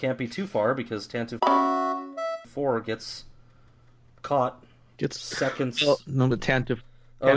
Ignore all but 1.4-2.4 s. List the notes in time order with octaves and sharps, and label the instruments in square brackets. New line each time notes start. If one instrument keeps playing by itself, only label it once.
[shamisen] C#4 B5 [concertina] F#4 E5
[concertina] E5